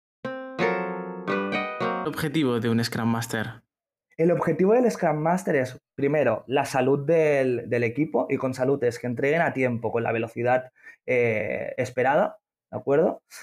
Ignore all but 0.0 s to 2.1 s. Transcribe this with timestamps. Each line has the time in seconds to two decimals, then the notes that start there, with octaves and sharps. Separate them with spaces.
0.25 C4
0.59 F3 F#3 A4 A#4
1.28 G2 G3 B4
1.52 D#5 F#5 G5
1.80 F#3 A#3 C4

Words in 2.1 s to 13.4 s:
objetivo de un Scrum Master? El objetivo del Scrum Master es, primero, la salud del, equipo y con salud es que entreguen a tiempo con la velocidad eh, esperada, ¿de acuerdo?